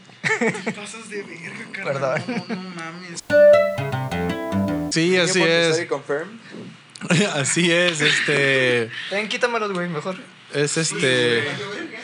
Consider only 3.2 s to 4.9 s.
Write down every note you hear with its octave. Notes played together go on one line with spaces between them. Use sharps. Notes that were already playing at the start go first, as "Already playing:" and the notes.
D4
E5
C#3
C3
F2
E4
G2
E2